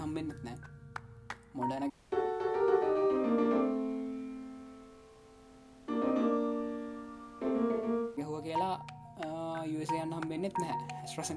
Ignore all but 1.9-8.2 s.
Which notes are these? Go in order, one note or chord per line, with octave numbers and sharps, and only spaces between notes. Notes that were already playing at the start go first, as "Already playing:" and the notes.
F#4 A4
F#4 A4
G4 A#4
F#4 A4
D#4 G4
D#4 G4
C4 D#4
A#3 D4
A#3 D4
A3 C4
A#3 D4
C4 D#4
A#3 D4
A3 C4
A#3
A3
A#3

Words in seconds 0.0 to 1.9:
හම්බෙන්න්නත් නෑ මොඩන